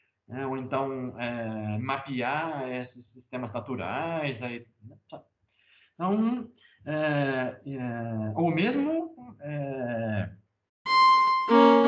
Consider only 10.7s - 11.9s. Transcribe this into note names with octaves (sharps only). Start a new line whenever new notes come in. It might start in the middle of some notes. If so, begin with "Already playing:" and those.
C6
A#3 C#4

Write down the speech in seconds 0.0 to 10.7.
Né? ou então é, mapear esses sistemas naturais. Aí, né? então, é, é, ou mesmo é,